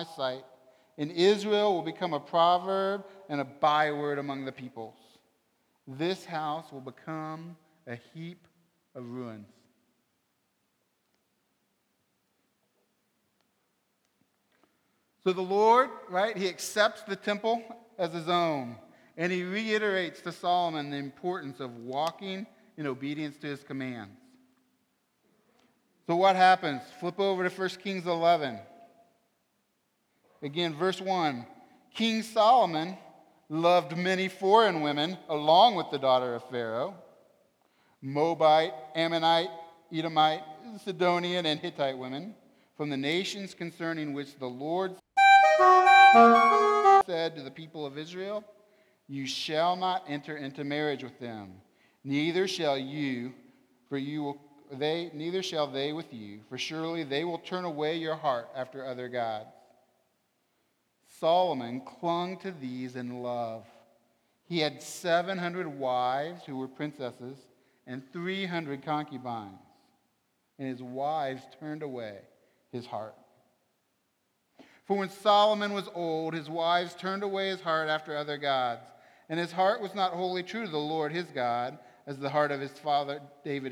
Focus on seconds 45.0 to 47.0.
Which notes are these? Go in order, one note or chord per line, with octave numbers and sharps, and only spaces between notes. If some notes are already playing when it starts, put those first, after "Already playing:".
G5
D#5
F#4
G5
A#3
C#6
G#4
G4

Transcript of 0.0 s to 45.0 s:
sight, and Israel will become a proverb and a byword among the peoples. This house will become a heap of ruins. So the Lord, right, he accepts the temple as his own, and he reiterates to Solomon the importance of walking in obedience to his commands. So what happens? Flip over to 1 Kings 11. Again, verse 1. King Solomon loved many foreign women along with the daughter of Pharaoh Moabite, Ammonite, Edomite, Sidonian, and Hittite women from the nations concerning which the Lord